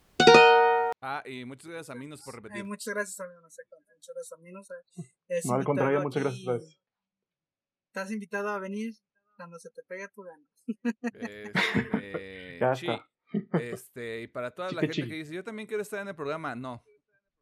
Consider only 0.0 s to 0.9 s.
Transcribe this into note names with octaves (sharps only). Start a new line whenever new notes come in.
F#5
A#4
D#5